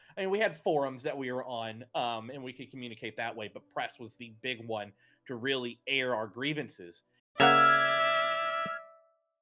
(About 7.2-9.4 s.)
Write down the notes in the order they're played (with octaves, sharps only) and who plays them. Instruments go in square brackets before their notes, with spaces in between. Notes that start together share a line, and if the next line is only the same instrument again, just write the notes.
[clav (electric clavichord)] C#3 A#3 F#5 [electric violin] D5 E5 [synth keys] E6 F6 G#6